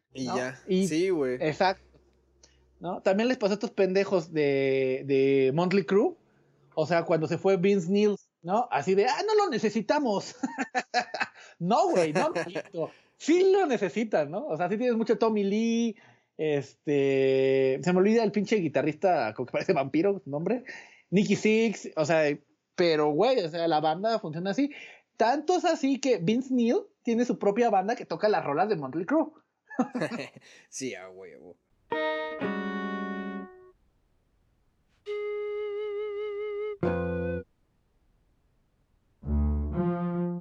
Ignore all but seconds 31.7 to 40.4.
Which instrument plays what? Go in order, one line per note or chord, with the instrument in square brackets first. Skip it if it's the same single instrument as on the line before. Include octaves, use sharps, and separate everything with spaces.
[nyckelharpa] D#4 [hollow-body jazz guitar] A#4
[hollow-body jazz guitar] G3 G#3 C#4 [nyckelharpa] F#4
[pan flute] G#4
[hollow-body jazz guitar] F2 G#2 F3 [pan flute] B4
[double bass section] D2
F3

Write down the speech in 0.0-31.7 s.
Y ¿no? ya. Y- Sí, güey. Exacto. ¿No? También les pasó a estos pendejos de, de Monthly Crew. O sea, cuando se fue Vince Neil, ¿no? Así de, ah, no lo necesitamos. no, güey, no, amiguito. Sí lo necesitan, ¿no? O sea, sí tienes mucho Tommy Lee. Este. Se me olvida el pinche guitarrista, como que parece vampiro, nombre. Nicky Six. O sea, pero, güey, o sea, la banda funciona así. Tanto es así que Vince Neil tiene su propia banda que toca las rolas de Monthly Crew. Sí, a huevo.